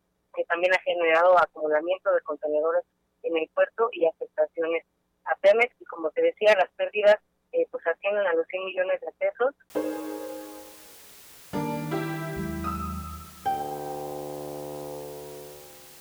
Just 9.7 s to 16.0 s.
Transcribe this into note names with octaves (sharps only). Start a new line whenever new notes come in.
D#4 G#4 A#4 C5 C#5
D#3 G3 A#3 D4
E4 G4 E5
D#2 F#3 G#3
D#6 E6
D2 G5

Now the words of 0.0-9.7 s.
que también ha generado acumulamiento de contenedores en el puerto y afectaciones a Pemex y como te decía, las pérdidas eh, pues ascienden a los 100 millones de pesos,